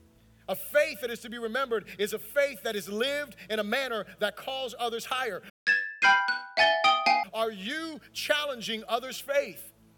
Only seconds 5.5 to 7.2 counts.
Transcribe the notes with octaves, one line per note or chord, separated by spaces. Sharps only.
G#6 A6 E7
G5 B5 F6 G6 C7 D#7
F#6
E5 F#5 G#5 A6 G7
G5 D#6 D7 G7
F5 G5 G#5 C7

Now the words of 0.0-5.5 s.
A faith that is to be remembered is a faith that is lived in a manner that calls others higher.